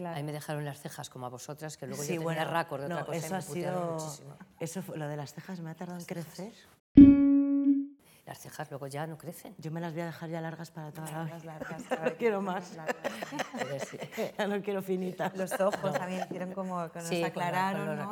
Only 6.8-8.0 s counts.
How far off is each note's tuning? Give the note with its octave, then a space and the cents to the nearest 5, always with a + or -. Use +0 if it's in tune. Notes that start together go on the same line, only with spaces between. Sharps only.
C#4 +20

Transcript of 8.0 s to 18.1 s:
Las cejas luego ya no crecen. Yo me las voy a dejar ya largas para toda la Las vida. largas. No quiero más. Sí. Ya no quiero finitas. Los ojos también hicieron como que nos Sí, con la- aclararon, con ¿no?